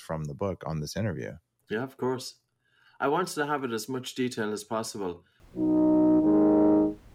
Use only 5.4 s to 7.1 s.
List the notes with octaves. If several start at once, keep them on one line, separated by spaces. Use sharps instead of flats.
B2 F#3 D#4
D#2 D#3 G#3 D#4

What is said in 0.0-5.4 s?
from the book on this interview. Yeah, of course. I wanted to have it as much detail as possible.